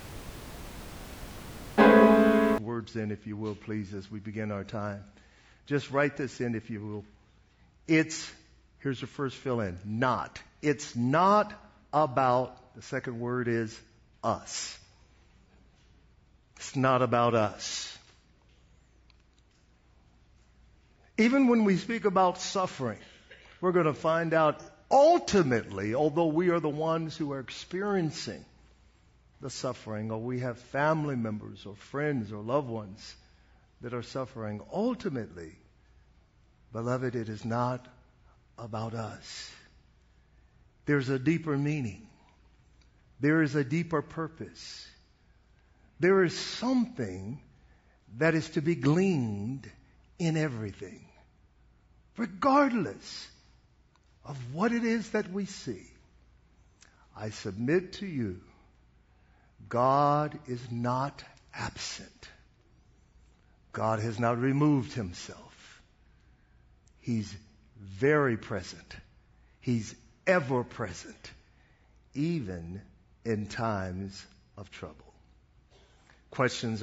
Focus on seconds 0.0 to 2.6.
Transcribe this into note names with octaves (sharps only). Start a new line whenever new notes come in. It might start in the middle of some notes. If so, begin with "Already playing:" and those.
G#3 A3 C#4 G#4 B4 C5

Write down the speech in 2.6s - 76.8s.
words in, if you will, please, as we begin our time. Just write this in, if you will. It's, here's the first fill in, not. It's not about, the second word is us. It's not about us. Even when we speak about suffering, we're going to find out ultimately, although we are the ones who are experiencing the suffering, or we have family members or friends or loved ones that are suffering, ultimately, beloved, it is not about us. There's a deeper meaning. There is a deeper purpose. There is something that is to be gleaned in everything, regardless of what it is that we see. I submit to you God is not absent. God has not removed himself. He's very present. He's ever present, even in times of trouble. Questions